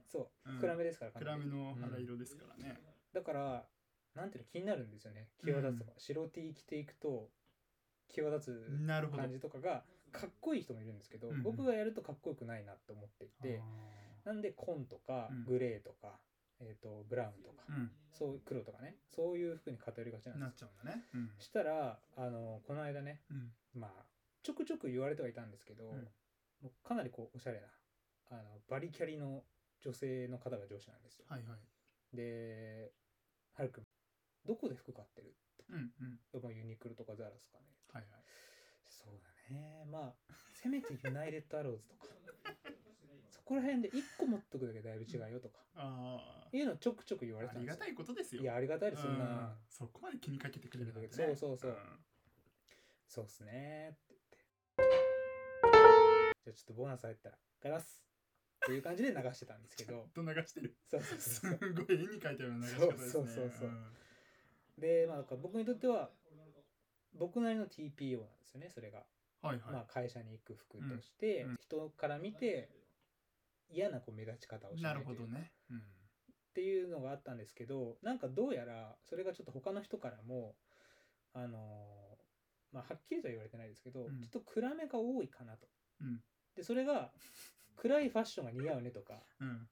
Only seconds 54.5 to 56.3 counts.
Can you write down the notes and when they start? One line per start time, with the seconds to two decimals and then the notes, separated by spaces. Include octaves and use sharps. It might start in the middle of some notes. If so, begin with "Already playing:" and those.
54.79 C5
55.63 A#4
55.73 A4
55.84 A#4